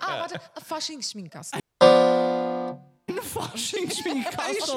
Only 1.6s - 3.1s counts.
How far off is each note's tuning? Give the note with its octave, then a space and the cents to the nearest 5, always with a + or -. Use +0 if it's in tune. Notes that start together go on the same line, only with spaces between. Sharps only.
F3 +0 B3 +0 D4 +0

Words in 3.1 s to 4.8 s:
Ein Fasching-Schminkkasten.